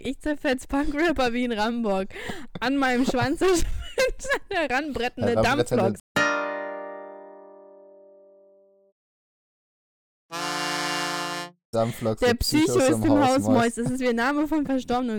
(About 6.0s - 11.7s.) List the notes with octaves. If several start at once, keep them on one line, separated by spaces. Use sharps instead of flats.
G3 D4 F4 A#4 D#5
D3 F3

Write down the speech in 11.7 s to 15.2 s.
Dampfloks, Der Psycho ist im Haus Mois. Das ist wie Name von Verstorbenen.